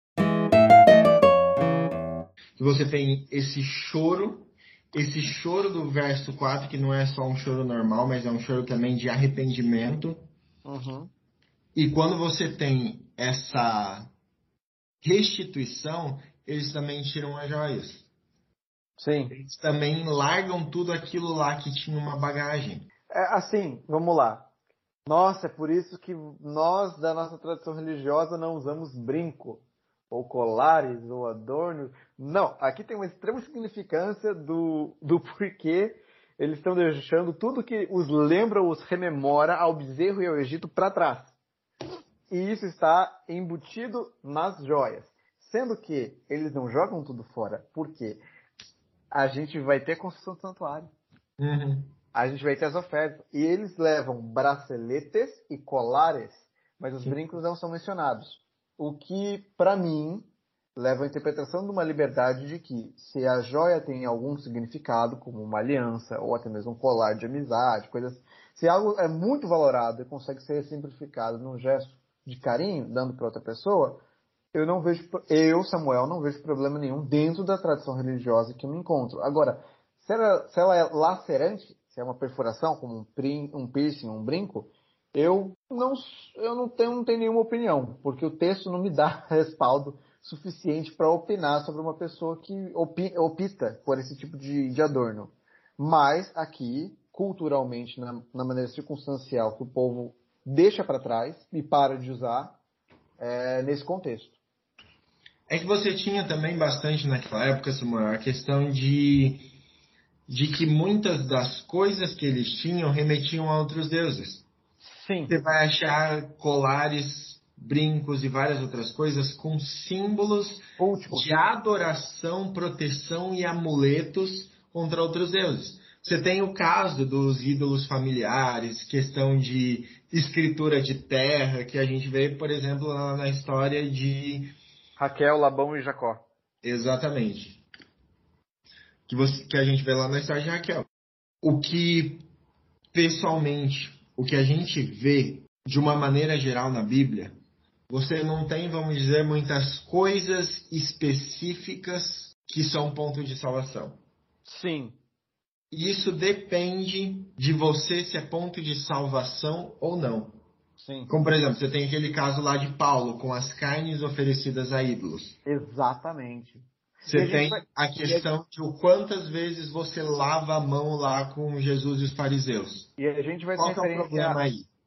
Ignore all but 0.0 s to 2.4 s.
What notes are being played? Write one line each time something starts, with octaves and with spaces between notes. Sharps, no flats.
E3 G#3
A2 E5
F5
E3 A3 C#4 E4 D#5
D5
F2 C#5
C#3 E3
E2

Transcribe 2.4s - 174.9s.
Que você tem esse choro, esse choro do verso 4, que não é só um choro normal, mas é um choro também de arrependimento Uhum. E quando você tem essa restituição, eles também tiram as joias. Sim. Eles também largam tudo aquilo lá que tinha uma bagagem. É assim, vamos lá. Nossa, é por isso que nós, da nossa tradição religiosa, não usamos brinco, ou colares, ou adornos. Não, aqui tem uma extrema significância do, do porquê eles estão deixando tudo que os lembra, os rememora ao bezerro e ao Egito para trás. E isso está embutido nas joias. Sendo que eles não jogam tudo fora. Por quê? A gente vai ter construção do santuário. Uhum. A gente vai ter as ofertas. E eles levam braceletes e colares, mas os brincos não são mencionados. O que, para mim, leva à interpretação de uma liberdade de que, se a joia tem algum significado, como uma aliança, ou até mesmo um colar de amizade, coisas. Se algo é muito valorado e consegue ser simplificado num gesto de carinho, dando para outra pessoa, eu não vejo, eu, Samuel, não vejo problema nenhum dentro da tradição religiosa que eu me encontro. Agora, se ela, se ela é lacerante, se é uma perfuração, como um, prim, um piercing, um brinco, eu não, eu não tenho, não tenho nenhuma opinião, porque o texto não me dá respaldo suficiente para opinar sobre uma pessoa que opta por esse tipo de, de adorno. Mas aqui, culturalmente, na, na, maneira circunstancial que o povo deixa para trás e para de usar, é, nesse contexto. É que você tinha também bastante naquela época, Samuel, a questão de, de que muitas das coisas que eles tinham remetiam a outros deuses. Sim. Você vai achar colares brincos e várias outras coisas com símbolos de adoração, proteção e amuletos contra outros deuses. Você tem o caso dos ídolos familiares, questão de escritura de terra, que a gente vê, por exemplo, na história de Raquel, Labão e Jacó. Exatamente. Que, você, que a gente vê lá na história de Raquel. O que, pessoalmente, o que a gente vê de uma maneira geral na Bíblia você não tem, vamos dizer, muitas coisas específicas que são ponto de salvação. Sim. Isso depende de você se é ponto de salvação ou não. Sim. Como, por exemplo, você tem aquele caso lá de Paulo com as carnes oferecidas a ídolos. Exatamente. Você tem a questão de o quantas vezes você lava a mão lá com Jesus e os fariseus. E a gente vai Qual se é o problema aí?